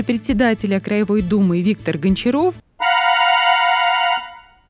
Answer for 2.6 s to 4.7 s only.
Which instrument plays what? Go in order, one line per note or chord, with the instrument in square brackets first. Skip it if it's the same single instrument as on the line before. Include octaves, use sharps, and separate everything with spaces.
[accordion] F5 F#5 A#5 B5